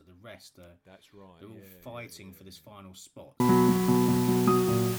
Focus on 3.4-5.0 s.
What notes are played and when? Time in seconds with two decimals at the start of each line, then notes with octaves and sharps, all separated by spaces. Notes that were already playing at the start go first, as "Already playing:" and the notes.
Already playing: B2 B5
3.49 F#3
3.69 F#3
3.88 B2
4.08 B2
4.28 F#3
4.47 F#3 D#6
4.68 A#2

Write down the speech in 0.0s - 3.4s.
The rest are That's right. they're all yeah, fighting yeah, for this final spot.